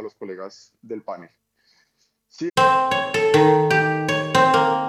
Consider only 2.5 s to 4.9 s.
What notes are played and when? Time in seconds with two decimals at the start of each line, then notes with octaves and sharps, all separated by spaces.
2.57 C4
2.91 C#5
3.14 A4
3.34 D#3
3.70 G4
4.08 C#5
4.35 C4
4.54 A#3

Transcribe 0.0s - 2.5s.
los colegas del panel. Sí,